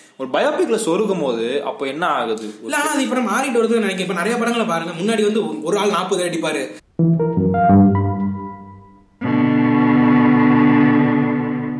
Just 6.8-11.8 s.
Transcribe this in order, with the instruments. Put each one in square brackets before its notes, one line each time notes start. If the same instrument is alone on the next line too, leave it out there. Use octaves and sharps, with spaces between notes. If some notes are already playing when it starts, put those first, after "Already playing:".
[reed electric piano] E3
A#4
F#2
F5
G2
B5
[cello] B2 D3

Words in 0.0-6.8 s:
ஒரு பயோபிக்ல சொருகும் போது அப்போ என்ன ஆகுது? இல்ல அது இப்ப மாறிட்டு வருது நினைக்கிறேன். இப்ப நிறைய படங்களை பாருங்க. முன்னாடி வந்து ஒரு ஆள் நாற்பது பேர் அடிப்பாரு.